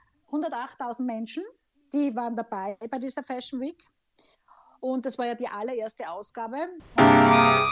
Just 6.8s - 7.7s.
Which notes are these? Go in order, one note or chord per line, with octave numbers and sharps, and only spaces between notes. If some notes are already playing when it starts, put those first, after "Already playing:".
G2 C3 A#3 D4 G#4 E5 G5
D6 D#6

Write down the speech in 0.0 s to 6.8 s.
108.000 Menschen, die waren dabei bei dieser Fashion Week. Und das war ja die allererste Ausgabe.